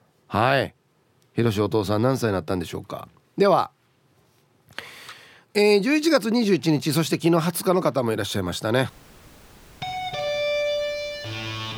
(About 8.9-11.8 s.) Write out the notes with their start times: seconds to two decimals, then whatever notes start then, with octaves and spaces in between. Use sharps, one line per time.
9.83 F#5
10.14 D5
11.25 A2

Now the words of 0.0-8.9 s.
はい。ひろしお父さん何歳になったんでしょうか。では えー、11月21日そして昨日20日の方もいらっしゃいましたね。